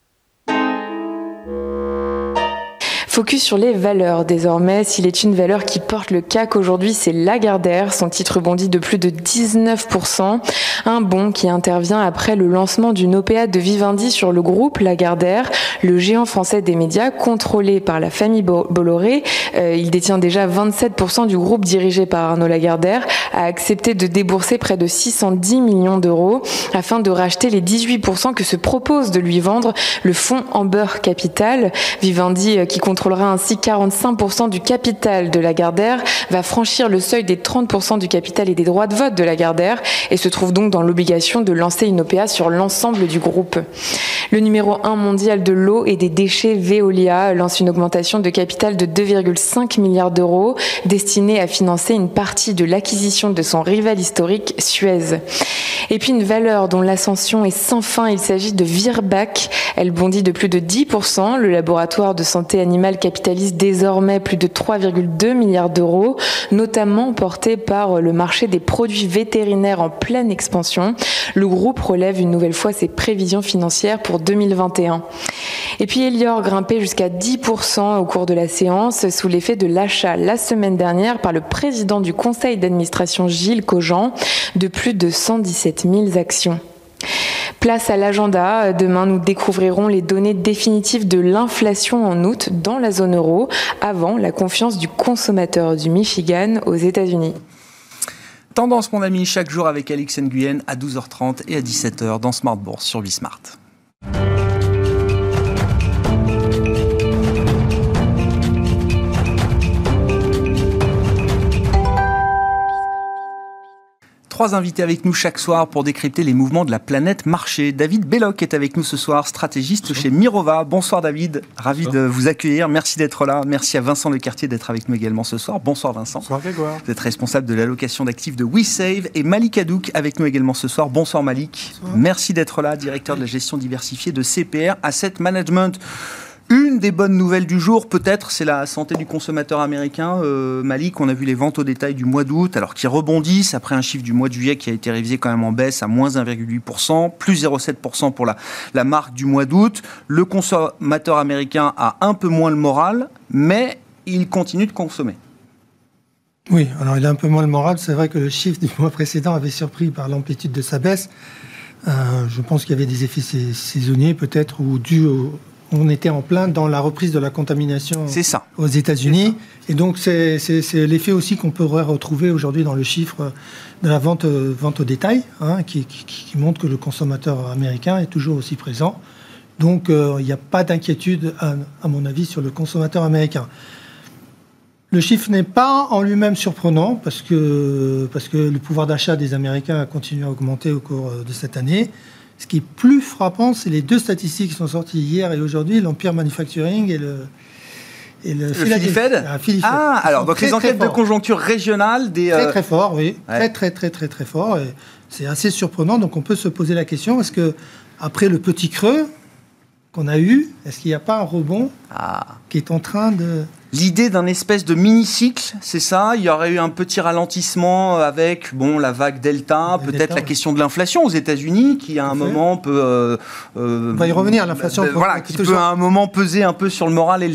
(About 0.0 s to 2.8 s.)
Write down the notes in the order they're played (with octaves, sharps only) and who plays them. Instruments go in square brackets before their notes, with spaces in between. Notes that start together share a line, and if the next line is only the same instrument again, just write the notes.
[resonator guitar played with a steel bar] G#3 D#4 A4 [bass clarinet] C4
[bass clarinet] E4
C#2
[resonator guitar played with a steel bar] D5 D#5 A#5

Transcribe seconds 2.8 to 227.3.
Focus sur les valeurs désormais. S'il est une valeur qui porte le CAC aujourd'hui, c'est Lagardère. Son titre bondit de plus de 19%. Un bond qui intervient après le lancement d'une OPA de Vivendi sur le groupe Lagardère, le géant français des médias contrôlé par la famille Bolloré. Euh, il détient déjà 27% du groupe dirigé par Arnaud Lagardère, a accepté de débourser près de 610 millions d'euros afin de racheter les 18% que se propose de lui vendre le fonds Amber Capital. Vivendi, euh, qui contrôlera ainsi 45% du capital de Lagardère, va franchir le seuil des 30% du capital et des droits de vote de Lagardère et se trouve donc dans l'obligation de lancer une OPA sur l'ensemble du groupe. Le numéro 1 mondial de l'eau et des déchets Veolia lance une augmentation de capital de 2,5 milliards d'euros destinée à financer une partie de l'acquisition de son rival historique Suez. Et puis une valeur dont l'ascension est sans fin, il s'agit de Virbac. Elle bondit de plus de 10%. Le laboratoire de santé animale capitalise désormais plus de 3,2 milliards d'euros, notamment porté par le marché des produits vétérinaires en pleine expansion. Le groupe relève une nouvelle fois ses prévisions financières pour 2021. Et puis Elior grimpait jusqu'à 10% au cours de la séance sous l'effet de l'achat la semaine dernière par le président du conseil d'administration Gilles Cogent de plus de 117 000 actions. Place à l'agenda. Demain, nous découvrirons les données définitives de l'inflation en août dans la zone euro avant la confiance du consommateur du Michigan aux États-Unis. Tendance, mon ami, chaque jour avec Alix Nguyen à 12h30 et à 17h dans Smart Bourse sur Bismart. Trois invités avec nous chaque soir pour décrypter les mouvements de la planète marché. David Belloc est avec nous ce soir, stratégiste chez Mirova. Bonsoir David, ravi de vous accueillir. Merci d'être là. Merci à Vincent Lecartier d'être avec nous également ce soir. Bonsoir Vincent. Bonsoir Grégoire. Vous êtes responsable de l'allocation d'actifs de WeSave et Malik Hadouk avec nous également ce soir. Bonsoir Malik. Merci d'être là, directeur de la gestion diversifiée de CPR Asset Management. Une des bonnes nouvelles du jour, peut-être, c'est la santé du consommateur américain. Euh, Malik, on a vu les ventes au détail du mois d'août, alors qui rebondissent après un chiffre du mois de juillet qui a été révisé quand même en baisse à moins 1,8%, plus 0,7% pour la, la marque du mois d'août. Le consommateur américain a un peu moins le moral, mais il continue de consommer. Oui, alors il a un peu moins le moral. C'est vrai que le chiffre du mois précédent avait surpris par l'amplitude de sa baisse. Euh, je pense qu'il y avait des effets saisonniers peut-être ou dû au, on était en plein dans la reprise de la contamination aux États-Unis. Et donc, c'est l'effet aussi qu'on pourrait retrouver aujourd'hui dans le chiffre de la vente, vente au détail, hein, qui, montre que le consommateur américain est toujours aussi présent. Donc, euh, il n'y a pas d'inquiétude, à, mon avis, sur le consommateur américain. Le chiffre n'est pas en lui-même surprenant parce que, parce que le pouvoir d'achat des Américains a continué à augmenter au cours de cette année. Ce qui est plus frappant, c'est les deux statistiques qui sont sorties hier et aujourd'hui, l'Empire Manufacturing et le, et le, Fed Ah, alors donc les enquêtes de conjoncture régionale des très très fort, oui, très très très très très fort. C'est assez surprenant. Donc on peut se poser la question est-ce que après le petit creux qu'on a eu, est-ce qu'il n'y a pas un rebond ah. qui est en train de L'idée d'un espèce de mini-cycle, c'est ça? Il y aurait eu un petit ralentissement avec bon, la vague Delta, peut-être la question de l'inflation aux États-Unis, qui à un moment peut. Euh, euh, On va y revenir, l'inflation. Euh, voilà, qui peut à un moment peser un peu sur le moral et le